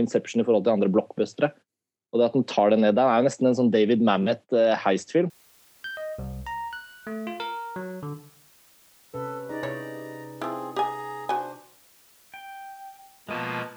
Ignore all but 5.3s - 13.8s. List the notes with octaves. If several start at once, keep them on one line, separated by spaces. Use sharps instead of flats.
G6
D#5
C2
A#5
F#6
A3
F4
A#4
F#3
D3
C3 C#4 A4 B4
D#4 G#4 D5 A#5
C3 E4 C#5
F3 C4 E4 G#4
G4 G#4 G#5 A#5
D4 F#4 C5 G#5
G5
B2 F3 G#3 A#3 D#5 A5